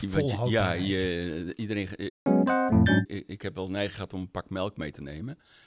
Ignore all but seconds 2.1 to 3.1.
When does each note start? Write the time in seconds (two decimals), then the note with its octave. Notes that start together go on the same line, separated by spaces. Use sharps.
2.26 F#3 G#3 B3 C#4
2.46 C4 C5 D#5 F#5
2.70 F2 A2 A3
2.86 G#2 F#3 C#4 D4 G6 A6